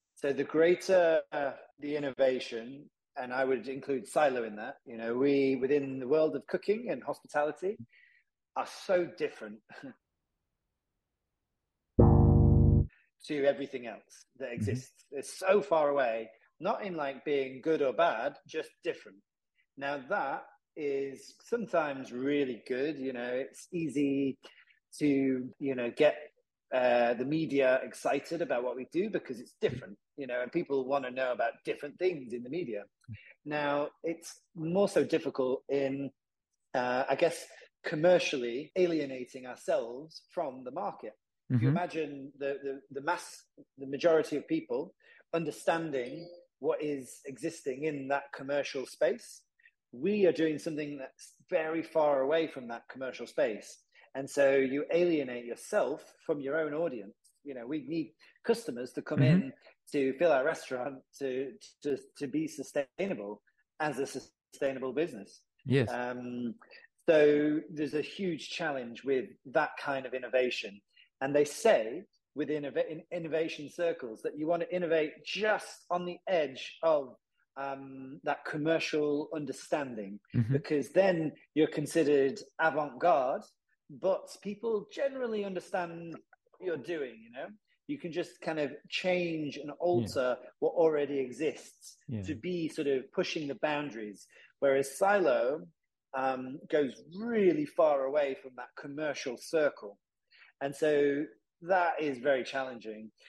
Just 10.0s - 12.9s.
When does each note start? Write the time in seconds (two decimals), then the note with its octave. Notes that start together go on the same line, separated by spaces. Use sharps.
11.99 G1 D2 G2 A#2